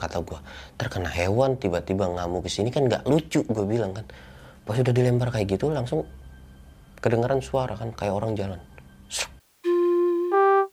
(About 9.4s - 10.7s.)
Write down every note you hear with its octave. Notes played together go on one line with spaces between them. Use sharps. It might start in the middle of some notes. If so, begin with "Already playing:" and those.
F4
G4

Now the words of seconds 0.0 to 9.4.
Kata gue terkena hewan tiba-tiba ngamuk ke sini kan nggak lucu gue bilang kan. Pas udah dilempar kayak gitu langsung kedengaran suara kan kayak orang jalan